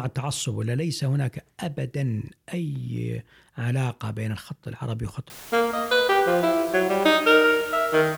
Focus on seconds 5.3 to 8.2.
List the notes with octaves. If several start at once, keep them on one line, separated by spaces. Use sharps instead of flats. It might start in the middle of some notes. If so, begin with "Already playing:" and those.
A#3
D#5
B4
G4
F3
E4
F#3
G3
D#4
A#4
E5
D#3